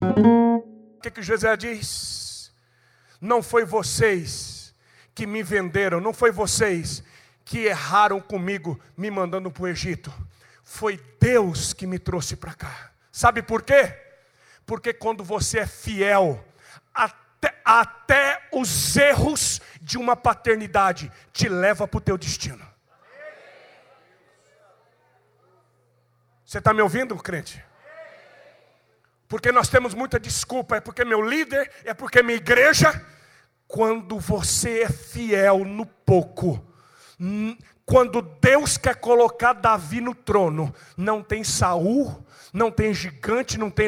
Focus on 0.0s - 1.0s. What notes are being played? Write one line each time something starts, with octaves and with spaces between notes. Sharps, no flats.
F#3
C4
G#3
A#3